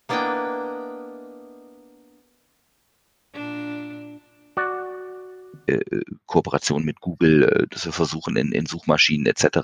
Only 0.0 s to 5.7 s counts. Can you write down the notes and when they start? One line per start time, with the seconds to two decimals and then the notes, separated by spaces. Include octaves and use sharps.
0.09 A#3 B3 D4 E4 D#5 G5
3.33 A#2 D4
4.57 F#4 D5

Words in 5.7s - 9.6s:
äh, Kooperation mit Google, äh, dass wir versuchen, in, in Suchmaschinen etc.